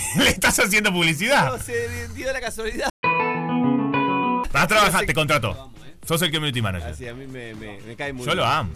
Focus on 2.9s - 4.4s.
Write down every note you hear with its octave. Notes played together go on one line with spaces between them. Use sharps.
E3 B4
B3 A4
E3
B3
C#3
A3
C#3 B4
F#3
B3